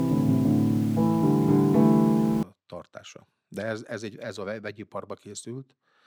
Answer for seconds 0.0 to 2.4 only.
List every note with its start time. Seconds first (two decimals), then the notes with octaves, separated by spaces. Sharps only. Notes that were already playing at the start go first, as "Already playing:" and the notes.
Already playing: C3 E3
0.10 A2 D3
0.28 C3
0.45 A2 D3
0.96 E3 A3
1.22 D3 G3
1.48 D3 G3
1.74 E3 A3